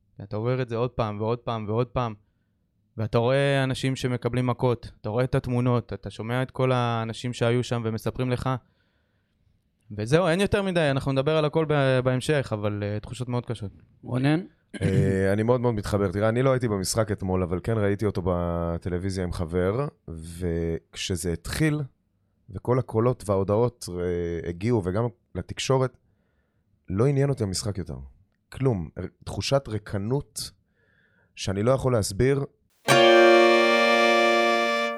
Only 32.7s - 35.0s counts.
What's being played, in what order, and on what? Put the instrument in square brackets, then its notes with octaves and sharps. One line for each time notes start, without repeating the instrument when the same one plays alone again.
[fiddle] A#3 D5 [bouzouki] F4 C#5 G5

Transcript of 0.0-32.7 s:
אתה עובר את זה עוד פעם ועוד פעם ועוד פעם, ואתה רואה אנשים שמקבלים מכות, אתה רואה את התמונות, אתה שומע את כל האנשים שהיו שם ומספרים לך, וזהו, אין יותר מדי, אנחנו נדבר על הכל בהמשך, אבל uh, תחושות מאוד קשות. רונן? אה, אני מאוד מאוד מתחבר. תראה, אני לא הייתי במשחק אתמול, אבל כן ראיתי אותו בטלוויזיה עם חבר, וכשזה התחיל, וכל הקולות וההודעות אה, הגיעו, וגם לתקשורת, לא עניין אותי המשחק יותר. כלום. תחושת ריקנות שאני לא יכול להסביר,